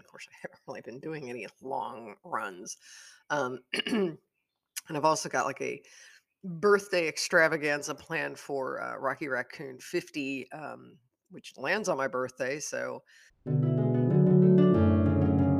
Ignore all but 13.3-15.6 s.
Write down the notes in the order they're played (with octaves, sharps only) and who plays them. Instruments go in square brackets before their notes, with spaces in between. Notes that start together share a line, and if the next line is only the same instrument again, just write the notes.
[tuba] B2 [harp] D3
[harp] E4
G#3
B3
[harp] D3 [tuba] F#3
[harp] D3
A3
D4
[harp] F#2 [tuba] A2
[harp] C#4
C#3
F#3
C#3